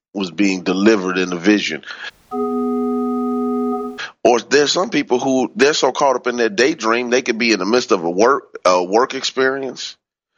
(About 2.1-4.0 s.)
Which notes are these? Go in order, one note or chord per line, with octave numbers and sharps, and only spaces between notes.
B3 G#4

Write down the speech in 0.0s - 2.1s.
was being delivered in the vision.